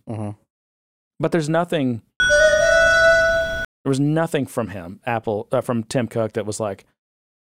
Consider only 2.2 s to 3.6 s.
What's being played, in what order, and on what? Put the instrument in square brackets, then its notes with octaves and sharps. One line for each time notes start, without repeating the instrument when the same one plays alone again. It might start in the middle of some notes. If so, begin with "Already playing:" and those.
Already playing: [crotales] F#6
[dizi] D5
D#5
D5
E5